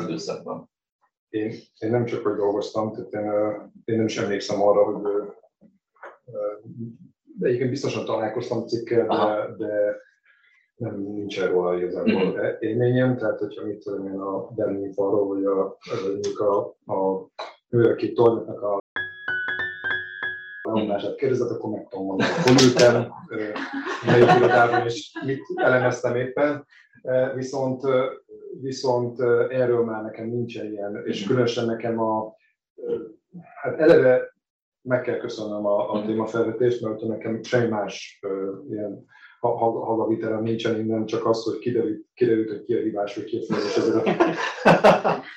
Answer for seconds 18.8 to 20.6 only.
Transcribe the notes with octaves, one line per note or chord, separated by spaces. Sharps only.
G#6
F#6
G#6
A6
G6
G#6
G#6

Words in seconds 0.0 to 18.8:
időszakban. Én, én nem csak, hogy dolgoztam, tehát én, én nem is emlékszem arra, hogy de egyébként biztosan találkoztam cikkel, de, de nem nincs róla igazából mm-hmm. élményem, tehát hogyha mit tudom én a Berlin falról, vagy a, a, a New tornyoknak a